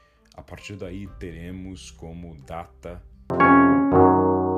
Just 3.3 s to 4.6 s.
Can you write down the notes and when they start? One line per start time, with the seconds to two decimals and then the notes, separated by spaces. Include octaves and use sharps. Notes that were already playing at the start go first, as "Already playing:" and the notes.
Already playing: F2 C3 C4
3.40 C#4 C#5
3.92 F#2 D#3 F#3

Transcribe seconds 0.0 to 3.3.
a partir daí teremos como data